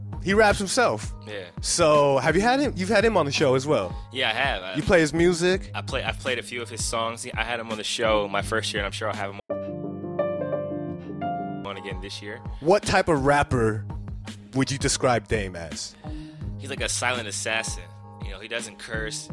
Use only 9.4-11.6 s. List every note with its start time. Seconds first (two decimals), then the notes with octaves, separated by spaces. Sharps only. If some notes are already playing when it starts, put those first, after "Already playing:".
9.49 G2 D5
9.67 D3 F3
9.84 G2
10.01 D3 F3
10.18 G2 D5
10.36 D3 F3 C5
10.52 G2 D5
10.70 D3 F3
10.87 F2
11.05 D3 G3
11.21 F2 F5
11.40 D3 G3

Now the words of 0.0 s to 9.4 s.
he raps himself. Yeah. So have you had him? You've had him on the show as well. Yeah, I have. I, You play his music. I play. I've played a few of his songs. I had him on the show my first year, and I'm sure I'll have him